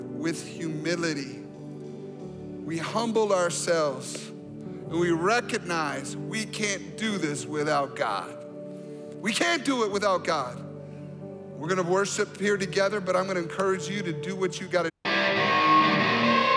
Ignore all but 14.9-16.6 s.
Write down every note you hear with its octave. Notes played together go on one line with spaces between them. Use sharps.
G3 E4
G#2 D#3
D2 G3
D#2 A#2
C5 C#5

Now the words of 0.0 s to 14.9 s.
with humility. We humble ourselves and we recognize we can't do this without God. We can't do it without God. We're gonna worship here together, but I'm gonna encourage you to do what you gotta